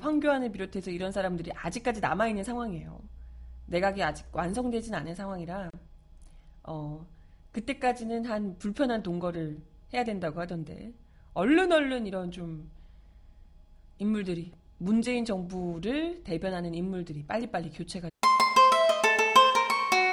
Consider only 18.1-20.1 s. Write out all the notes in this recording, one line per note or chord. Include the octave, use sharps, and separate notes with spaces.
C6
C6
C5
E5
D#5
A4
A4
C5
A#4
C#6
F#4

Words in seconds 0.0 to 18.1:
황교안을 비롯해서 이런 사람들이 아직까지 남아있는 상황이에요. 내각이 아직 완성되진 않은 상황이라, 어, 그때까지는 한 불편한 동거를 해야 된다고 하던데, 얼른 얼른 이런 좀 인물들이, 문재인 정부를 대변하는 인물들이 빨리빨리 교체가